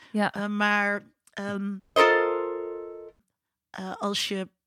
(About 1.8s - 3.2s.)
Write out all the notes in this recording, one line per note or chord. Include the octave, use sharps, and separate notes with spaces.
F4 A4 A#4 C5 D#5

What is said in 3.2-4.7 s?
als je